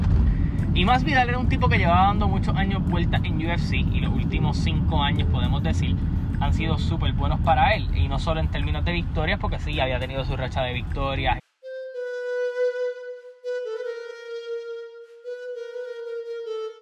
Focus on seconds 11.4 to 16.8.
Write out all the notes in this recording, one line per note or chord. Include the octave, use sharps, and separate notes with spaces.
C5
B4
B4
A4
B4
A#4
B4
A#4
B4
A#4
A#4
A#4
A4